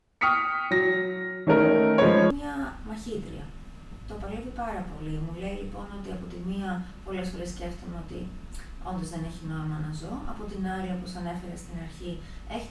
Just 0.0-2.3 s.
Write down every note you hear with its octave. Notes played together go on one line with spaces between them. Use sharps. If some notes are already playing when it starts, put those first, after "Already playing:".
G5 C#6 D#6 F6 B6 C#7
F#3 A#6
D#3 A3 C#4 D#4 A#4
F3 G#3 C#4 B4 C#5